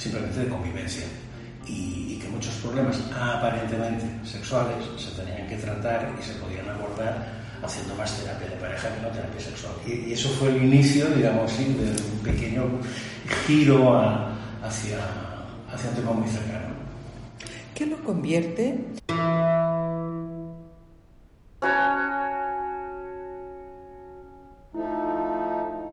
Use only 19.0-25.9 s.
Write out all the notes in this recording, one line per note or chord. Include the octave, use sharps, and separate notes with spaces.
E3
C#4 F#4 C#5 A5
F3 A3 D#4 E4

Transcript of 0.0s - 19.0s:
simplemente de convivencia y, y, que muchos problemas aparentemente sexuales se tenían que tratar y se podían abordar haciendo más terapia de pareja que no terapia sexual. Y, y eso fue el inicio, digamos, ¿sí? de un pequeño giro a, hacia, hacia un tema muy cercano. ¿Qué lo convierte